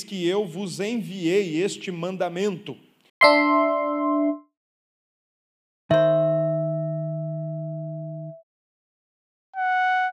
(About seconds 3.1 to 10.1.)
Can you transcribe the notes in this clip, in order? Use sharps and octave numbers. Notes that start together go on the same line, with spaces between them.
D4 E5 C6
D#3 C5 E5
F#5